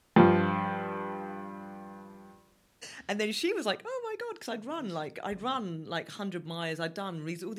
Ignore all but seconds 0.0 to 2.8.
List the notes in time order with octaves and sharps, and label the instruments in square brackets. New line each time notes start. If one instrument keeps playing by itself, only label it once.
[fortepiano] G2 F3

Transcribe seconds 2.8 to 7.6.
and then she was like, "Oh my god," because I'd run like I'd run like hundred miles. I'd done all these.